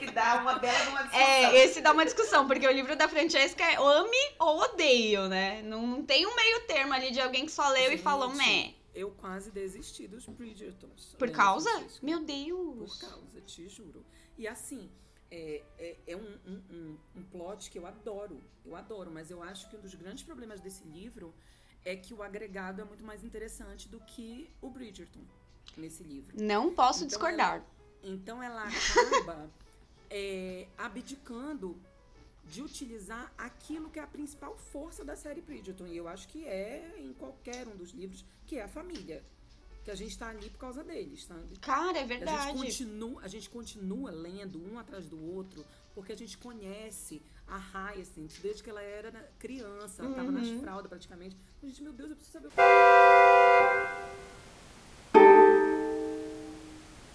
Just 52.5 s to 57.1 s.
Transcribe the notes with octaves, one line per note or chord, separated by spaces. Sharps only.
G4 B4 C5 F5
D#4 G4 A4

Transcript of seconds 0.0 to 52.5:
que dá uma bela uma discussão. É, esse dá uma discussão, porque o livro da Francesca é ame ou odeio, né? Não, não tem um meio termo ali de alguém que só leu e Gente, falou meh. Eu quase desisti dos Bridgertons. Por causa? Meu Por Deus. causa, te juro. E assim, é, é, é um, um, um, um plot que eu adoro. Eu adoro, mas eu acho que um dos grandes problemas desse livro é que o agregado é muito mais interessante do que o Bridgerton nesse livro. Não posso Então discordar. Então ela acaba é, abdicando de utilizar aquilo que é a principal força da série Bridgerton. E eu acho que é em qualquer um dos livros, que é a família. Que a gente tá ali por causa deles, sabe? Cara, é A verdade. gente, continua, a gente continua lendo um atrás do outro, porque a gente conhece a Hyacinth desde que ela era criança, ela tava nas Uhum. fraldas praticamente. A gente, meu Deus, eu preciso saber o